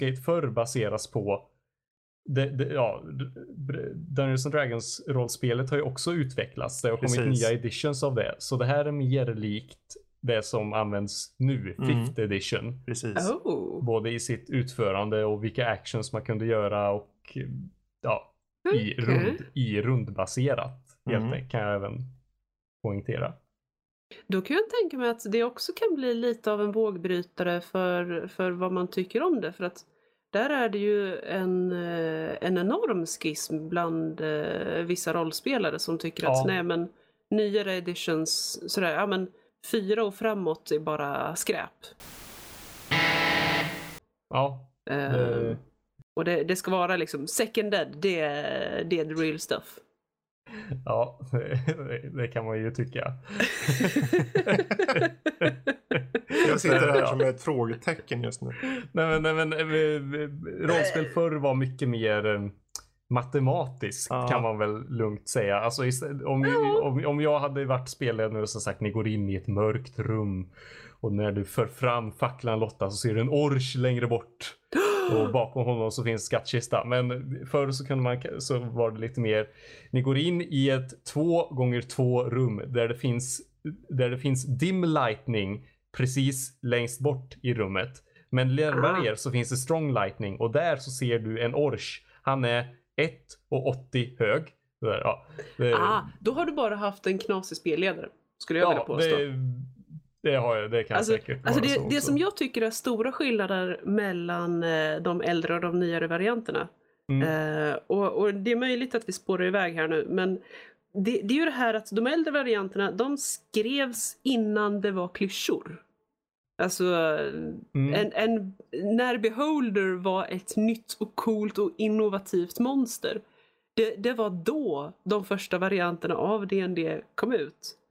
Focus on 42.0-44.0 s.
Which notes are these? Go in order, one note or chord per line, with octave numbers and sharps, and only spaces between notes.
D3 E3